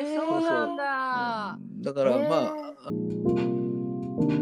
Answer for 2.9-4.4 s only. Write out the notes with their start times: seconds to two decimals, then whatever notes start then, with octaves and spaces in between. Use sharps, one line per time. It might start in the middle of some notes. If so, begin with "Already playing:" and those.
Already playing: A#2 F3 G#3 D#4
3.24 C3 G3 A#3 F4
4.18 C3 D#3 A#3 D4